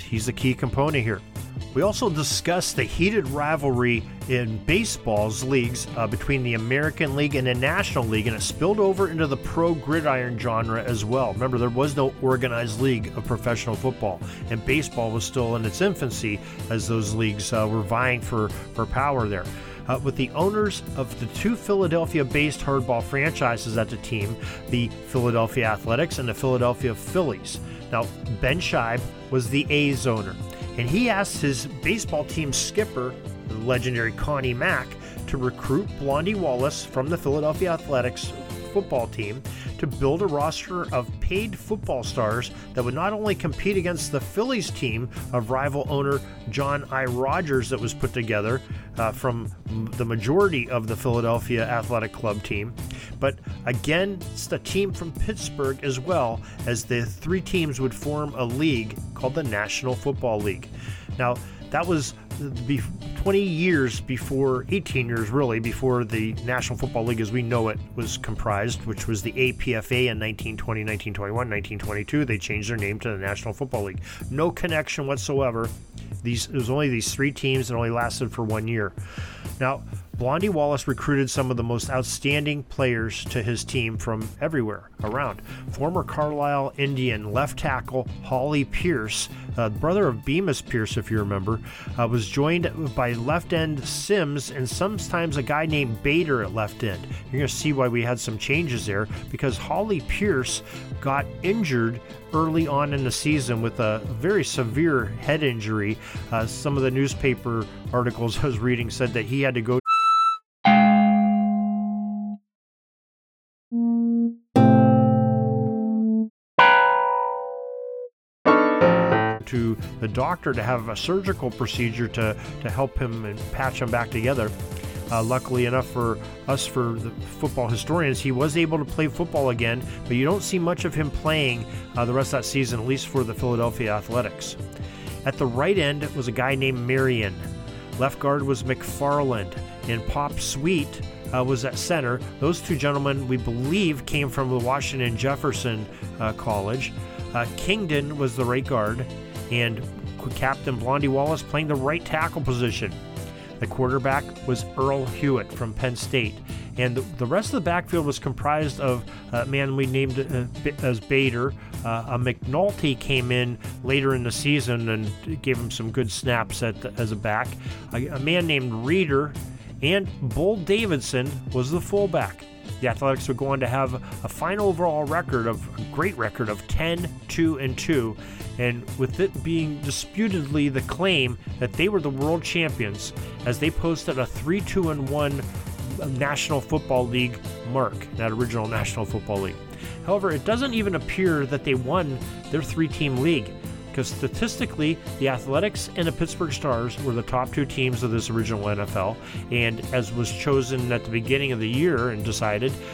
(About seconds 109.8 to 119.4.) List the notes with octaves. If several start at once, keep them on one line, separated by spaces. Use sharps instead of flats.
E6
G#3 F5 G5
A#3
A2 C3 A3 C4
B4 C#5 F5 G5 A#5 B5
B3 D4 D#4 A4 C#6 F6
A1 F3
A2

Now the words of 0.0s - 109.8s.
He's the key component here. We also discussed the heated rivalry in baseball's leagues uh, between the American League and the National League, and it spilled over into the pro gridiron genre as well. Remember, there was no organized league of professional football, and baseball was still in its infancy as those leagues uh, were vying for, for power there. Uh, with the owners of the two Philadelphia based hardball franchises at the team, the Philadelphia Athletics and the Philadelphia Phillies. Now, Ben Shibe was the A's owner and he asked his baseball team skipper, the legendary Connie Mack, to recruit Blondie Wallace from the Philadelphia Athletics football team to build a roster of paid football stars that would not only compete against the Phillies team of rival owner John I. Rogers that was put together uh, from the majority of the Philadelphia Athletic Club team, but against a team from Pittsburgh as well, as the three teams would form a league called the National Football League. Now, that was 20 years before, 18 years really, before the National Football League as we know it was comprised, which was the APFA in 1920, 1921, 1922. They changed their name to the National Football League. No connection whatsoever. These, it was only these three teams and only lasted for one year. Now, Blondie Wallace recruited some of the most outstanding players to his team from everywhere around. Former Carlisle Indian left tackle Hawley Pierce, uh, brother of Bemus Pierce, if you remember, uh, was joined by left end Sims and sometimes a guy named Bader at left end. You're going to see why we had some changes there because Hawley Pierce got injured early on in the season with a very severe head injury. Uh, some of the newspaper articles I was reading said that he had to go